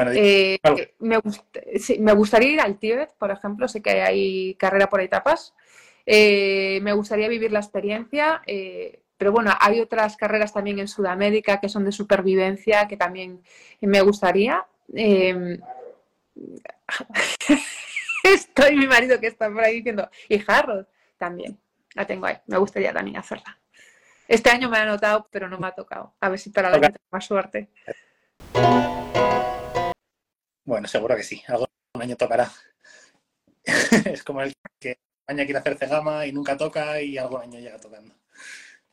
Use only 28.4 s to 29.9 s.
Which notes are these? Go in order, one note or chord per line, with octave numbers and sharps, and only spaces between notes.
B2 G#3 B3 D4
F4
D4
F3 G#3 B3 F4
F#4
F3 B3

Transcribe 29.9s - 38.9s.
Bueno, seguro que sí. Algún año tocará. es como el que año quiere hacer cegama y nunca toca y algún año llega tocando.